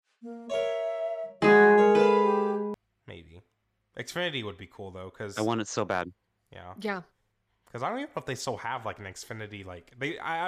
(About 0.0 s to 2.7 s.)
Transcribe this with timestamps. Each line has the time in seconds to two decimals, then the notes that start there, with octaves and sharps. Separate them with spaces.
0.22 A#3
0.50 A#4 C#5 E5
1.42 F3 G3 G#3 F#4 G#4
1.78 A#4 C#5
1.95 A4 B4 F5
2.23 G4